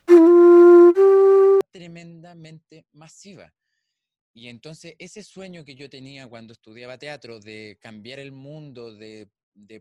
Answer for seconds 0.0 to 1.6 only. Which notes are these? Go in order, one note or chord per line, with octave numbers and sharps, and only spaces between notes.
F4
E4
F4
G4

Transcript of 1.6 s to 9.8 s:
tremendamente masiva. Y entonces ese sueño que yo tenía cuando estudiaba teatro de cambiar el mundo, de, de